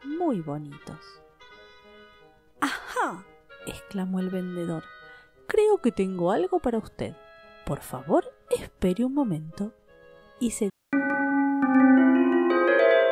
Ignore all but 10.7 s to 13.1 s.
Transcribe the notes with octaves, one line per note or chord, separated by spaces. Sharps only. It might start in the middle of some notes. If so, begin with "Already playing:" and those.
C#4
C#4
C4
C4
C#4
E4
F4
F4
G#4 C5
A#4 C#5
C5 E5
C5 E5